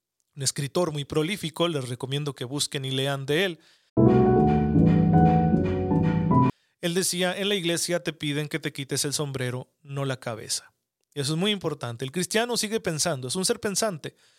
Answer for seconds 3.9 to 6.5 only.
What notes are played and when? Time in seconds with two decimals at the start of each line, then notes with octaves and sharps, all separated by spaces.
3.97 C2 B2 A3 E4
4.06 F#4
4.26 F#5
4.35 D#2 D#3 A3
4.75 A1 G2 E3 A3
5.13 E2 D#3 A3 F#5
5.52 F#1 F#2 F#3
5.91 A1 G2 D#3 A5
6.30 C3 F#3 A3 B5